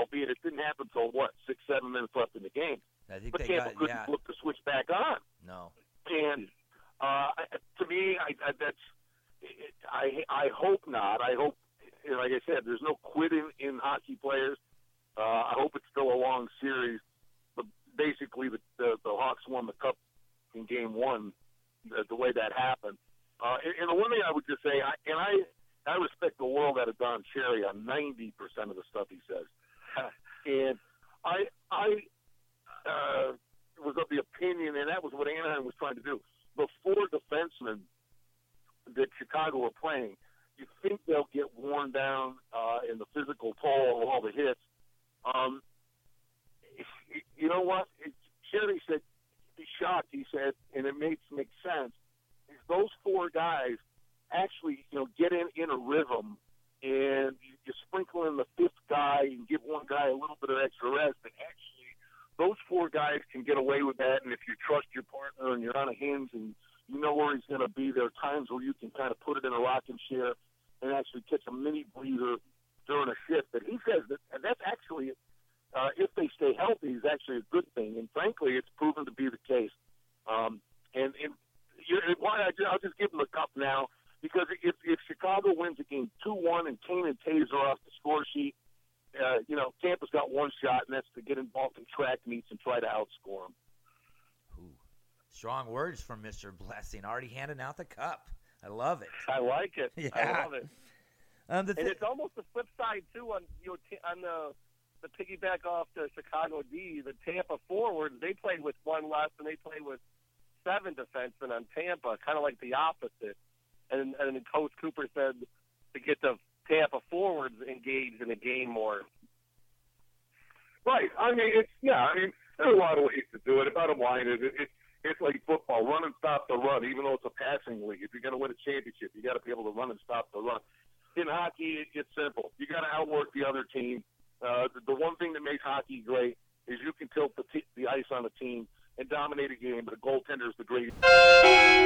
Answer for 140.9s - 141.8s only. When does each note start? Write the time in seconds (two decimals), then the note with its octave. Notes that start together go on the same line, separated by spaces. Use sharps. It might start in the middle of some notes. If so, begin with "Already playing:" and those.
141.04 C5 F5
141.43 E4 F#4 E5 G#5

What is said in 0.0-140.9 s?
Albeit it didn't happen until what six, seven minutes left in the game. I think But they Tampa got couldn't yeah. flip the switch back on. No. And uh, to me, I, I, that's I I hope not. I hope, like I said, there's no quitting in hockey players. Uh, I hope it's still a long series. But basically, the the, the Hawks won the cup in Game One. The, the way that happened. Uh, and, and the one thing I would just say, I, and I I respect the world out of Don Cherry on ninety percent of the stuff he says. and I I uh, was of the opinion, and that was what Anaheim was trying to do. The four defensemen that Chicago are playing, you think they'll get worn down uh, in the physical toll of all the hits. Um, you know what? It, Cherry said he's shocked. He said, and it makes makes sense. Is those four guys actually, you know, get in in a rhythm, and you, you sprinkle in the fifth guy and give one guy a little bit of extra rest, and actually those four guys can get away with that. And if you trust your partner and you're on a hinge and you know where he's going to be, there are times where you can kind of put it in a rocking chair and actually catch a mini breather during a shift. But he says that, and that's actually, uh, if they stay healthy, is actually a good thing. And frankly, it's proven to be the case. Um, and and you're, why I, I'll just give them the cup now because if if Chicago wins a game two one and Kane and Toews are off the score sheet, uh, you know Tampa's got one shot, and that's to get involved in track meets and try to outscore them. Ooh. Strong words from Mr. Blessing. Already handing out the cup. I love it. I like it. Yeah. I love it. Um, the And it's almost the flip side too on you know, t- on the the piggyback off the Chicago D. The Tampa forwards they played with one less and they played with seven defensemen on Tampa, kind of like the opposite. And and then Coach Cooper said to get the Tampa forwards engaged in the game more. Right. I mean, it's yeah. I mean, there are a lot of ways to do it. Bottom line is, it, it, it's like football: run and stop the run. Even though it's a passing league, if you're going to win a championship, you got to be able to run and stop the run. In hockey, it, it's simple. You got to outwork the other team. Uh, the, the one thing that makes hockey great is you can tilt the, t- the ice on a team and dominate a game, but a goaltender is the great